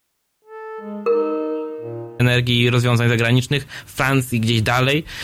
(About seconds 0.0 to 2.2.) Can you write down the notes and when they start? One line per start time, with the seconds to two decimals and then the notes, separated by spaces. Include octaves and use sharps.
0.45 A4
0.81 G#3
1.06 D#4 A#4
1.81 A#2